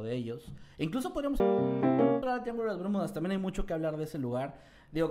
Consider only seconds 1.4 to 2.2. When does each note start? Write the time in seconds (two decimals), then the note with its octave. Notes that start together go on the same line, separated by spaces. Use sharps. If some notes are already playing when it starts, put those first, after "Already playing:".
Already playing: G3 A#3
1.58 C3
1.82 C3 C4 E4
1.99 A#3 C#4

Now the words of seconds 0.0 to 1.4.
de ellos. E incluso podríamos